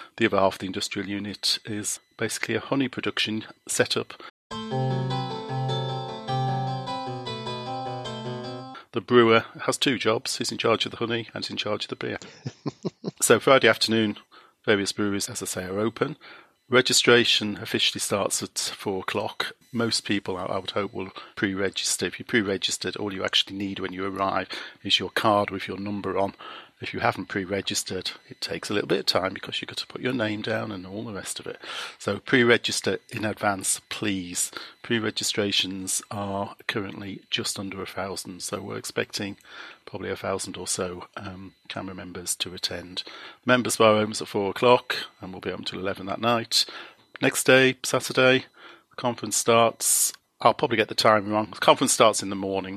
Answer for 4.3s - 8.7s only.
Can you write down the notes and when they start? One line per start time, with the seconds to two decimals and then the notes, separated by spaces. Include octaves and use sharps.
4.51 A3 C5 C6
4.71 C3
4.90 F#3
5.10 C4 B4 B5
5.30 A3
5.49 C3
5.69 F#3 A4 A5
5.89 C4
6.08 A3
6.28 C3 G4 G5
6.47 F#3
6.67 C4
6.87 C4 B4 B5
7.07 B2
7.26 A3 B4 B5
7.46 B2 B4 B5
7.66 C4
7.86 B2
8.05 A3 C5 C6
8.25 B2
8.44 C4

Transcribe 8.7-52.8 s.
The brewer has two jobs. He's in charge of the honey and he's in charge of the beer. so Friday afternoon, various breweries, as I say, are open. Registration officially starts at four o'clock. Most people, I would hope, will pre register. If you're pre registered, all you actually need when you arrive is your card with your number on. If you haven't pre registered, it takes a little bit of time because you've got to put your name down and all the rest of it. So pre register in advance, please. Pre registrations are currently just under a thousand, so we're expecting probably a thousand or so um, CAMRA members to attend. Members bar opens at four o'clock and we'll be open till 11 that night. Next day, Saturday, the conference starts I'll probably get the time wrong. The conference starts in the morning.